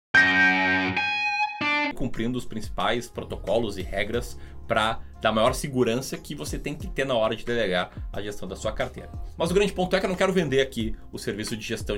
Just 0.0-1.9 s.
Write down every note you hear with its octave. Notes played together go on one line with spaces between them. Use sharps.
F#2 G6 A#6
G#5
D4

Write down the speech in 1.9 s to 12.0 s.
cumprindo os principais protocolos e regras para dar maior segurança que você tem que ter na hora de delegar a gestão da sua carteira. Mas o grande ponto é que eu não quero vender aqui o serviço de gestão